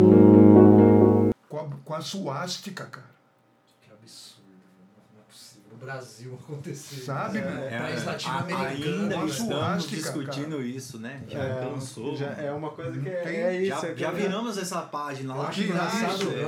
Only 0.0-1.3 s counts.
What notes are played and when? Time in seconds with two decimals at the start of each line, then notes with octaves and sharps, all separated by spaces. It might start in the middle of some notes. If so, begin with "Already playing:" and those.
Already playing: G#2 F#3
0.12 A#3
0.33 A#3
0.56 F#4
0.78 A#3
1.01 F#4